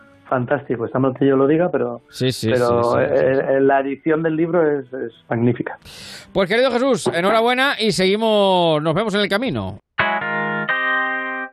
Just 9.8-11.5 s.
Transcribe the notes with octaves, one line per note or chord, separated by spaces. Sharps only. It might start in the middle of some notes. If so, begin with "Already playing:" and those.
F#3 G#3 E4 F#4 G#4
D#3 G#3 F4 A#4
C4 G4 C5 D#5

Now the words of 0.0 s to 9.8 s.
fantástico. Está mal que yo lo diga, pero, pero eh, eh, la edición del libro es, magnífica. Pues querido Jesús, enhorabuena y seguimos, nos vemos en el camino.